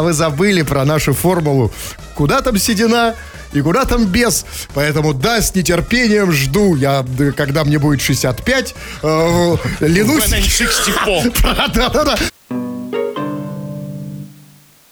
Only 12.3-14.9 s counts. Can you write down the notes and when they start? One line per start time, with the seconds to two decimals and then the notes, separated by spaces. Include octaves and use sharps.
12.51 G2 B2
12.93 G#4 A#4 C#5
13.16 C2 G2 D3 D4 C5 C6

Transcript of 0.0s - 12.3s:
вы забыли про нашу формулу. Куда там седина и куда там без. Поэтому да, с нетерпением жду. Я, когда мне будет 65, э, Ленусики... When I'm 64. Да, да, да.